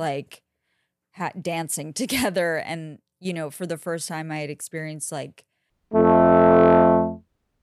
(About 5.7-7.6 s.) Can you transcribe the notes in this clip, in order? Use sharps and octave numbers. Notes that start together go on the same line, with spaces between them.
F2 A3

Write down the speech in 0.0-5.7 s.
like ha- dancing together and you know for the first time i had experienced like